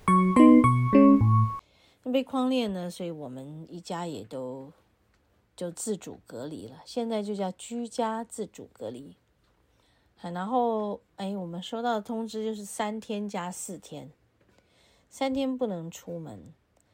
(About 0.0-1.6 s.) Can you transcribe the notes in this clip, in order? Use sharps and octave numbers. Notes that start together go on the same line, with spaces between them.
F#3 C#6
B3 D#4 C6
B2 C#6
G#3 C#4
A2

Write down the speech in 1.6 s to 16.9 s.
那被框列呢，所以我们一家也都就自主隔离了。现在就叫居家自主隔离。然后哎，我们收到通知就是三天加四天，三天不能出门